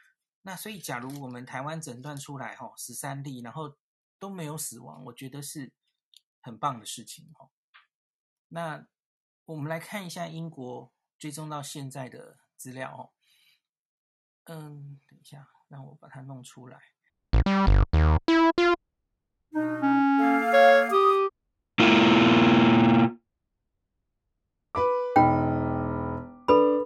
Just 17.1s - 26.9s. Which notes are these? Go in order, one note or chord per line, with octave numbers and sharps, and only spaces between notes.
A1
G3
G1
D#2
E4
F4
B2 D4 D#4
C#4
A#3 A4 F5
C#5
G4 D#6
A#3 E4 F4
B4 B5 D6
E1 D#4 G5 B5
D4 A4 B4 B5